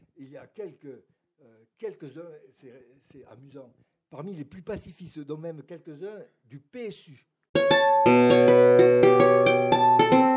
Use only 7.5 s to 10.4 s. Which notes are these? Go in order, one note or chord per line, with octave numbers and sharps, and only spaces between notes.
C#5
A5
B2
C#5
B4
F#4
G4
C#5
G5
A5
A4
C4